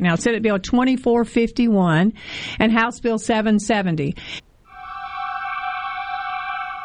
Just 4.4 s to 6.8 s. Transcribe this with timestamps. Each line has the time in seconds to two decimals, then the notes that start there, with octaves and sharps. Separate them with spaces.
4.63 F#5 G5 C#6 D6 E6